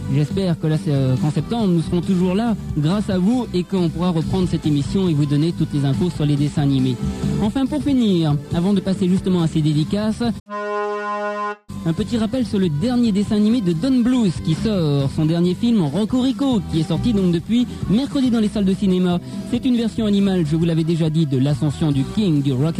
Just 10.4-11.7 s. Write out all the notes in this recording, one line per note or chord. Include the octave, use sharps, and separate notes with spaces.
G#3